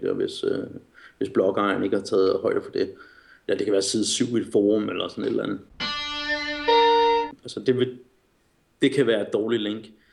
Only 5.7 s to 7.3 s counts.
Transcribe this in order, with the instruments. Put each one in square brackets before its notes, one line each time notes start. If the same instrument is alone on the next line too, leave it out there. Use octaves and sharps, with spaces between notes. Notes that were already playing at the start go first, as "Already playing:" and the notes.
[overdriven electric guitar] D4
[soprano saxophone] A#4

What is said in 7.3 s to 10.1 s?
Altså det, vil, det kan være et dårligt link.